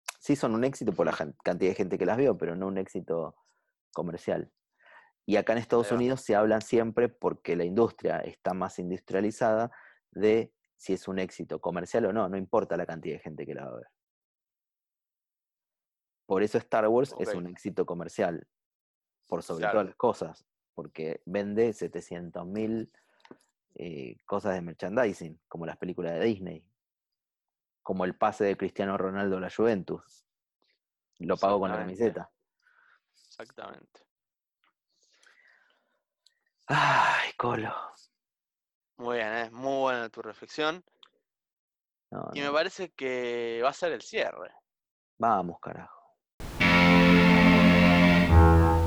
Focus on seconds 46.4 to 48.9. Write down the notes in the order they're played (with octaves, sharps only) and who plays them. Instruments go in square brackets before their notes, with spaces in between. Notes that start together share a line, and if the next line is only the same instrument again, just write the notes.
[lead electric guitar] F2 [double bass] A3
[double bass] E2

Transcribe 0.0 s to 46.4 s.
Sí son un éxito por la cantidad de gente que las vio, pero no un éxito comercial. Y acá en Estados. Unidos se hablan siempre porque la industria está más industrializada de si es un éxito comercial o no, no importa la cantidad de gente que la va a ver. Por eso Star Wars es un éxito comercial, por sobre Claro. todas las cosas, porque vende 700.000 eh, cosas de merchandising, como las películas de Disney, como el pase de Cristiano Ronaldo a la Juventus. Lo pago con la camiseta. Exactamente. Ay, Colo. Muy bien, es muy buena tu reflexión. No, Y no. me parece que va a ser el cierre. Vamos, carajo.